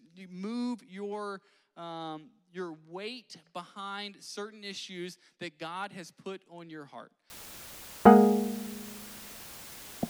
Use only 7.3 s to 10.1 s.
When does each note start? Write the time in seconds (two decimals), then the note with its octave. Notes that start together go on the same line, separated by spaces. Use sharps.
8.05 G#3 A#3 G#4 D#5 F#5